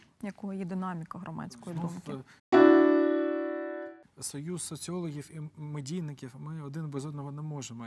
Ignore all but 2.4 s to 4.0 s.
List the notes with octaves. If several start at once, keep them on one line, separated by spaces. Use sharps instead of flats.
D4 E4 F#4